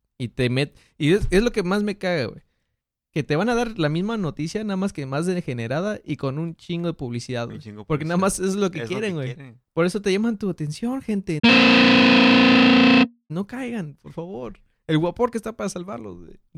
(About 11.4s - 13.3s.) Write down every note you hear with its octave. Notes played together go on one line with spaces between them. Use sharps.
A#3 C4